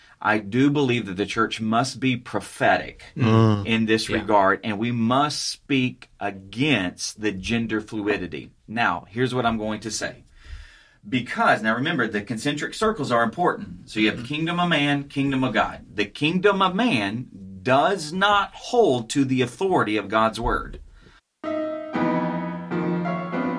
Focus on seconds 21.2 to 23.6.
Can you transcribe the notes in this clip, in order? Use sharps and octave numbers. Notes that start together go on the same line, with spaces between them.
D#4 E5
F2 E3 B3 D#4 G5
F2 D#3 F3
C#5 E5 F5
F3 B3 C4 D4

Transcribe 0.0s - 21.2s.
I do believe that the church must be prophetic mm. in this yeah. regard, and we must speak against the gender fluidity. Now, here's what I'm going to say. Because, now remember, the concentric circles are important. So you have the kingdom of man, kingdom of God. The kingdom of man does not hold to the authority of God's word.